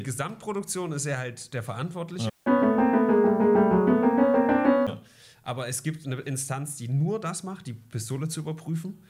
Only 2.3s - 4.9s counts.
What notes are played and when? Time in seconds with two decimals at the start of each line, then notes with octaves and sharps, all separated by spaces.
2.46 B3 C#4
2.62 A3 B3
2.78 A#3 C4
2.93 A3 B3
3.08 G#3 A#3
3.24 G3 A3
3.40 G#3 A#3
3.55 G3 A3
3.71 F#3 G#3
3.87 A3 B3
4.02 A#3 C4
4.17 B3 C#4
4.34 A#3 C4
4.49 C4 D4
4.65 B3 C#4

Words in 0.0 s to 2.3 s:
Gesamtproduktion ist er halt der Verantwortliche.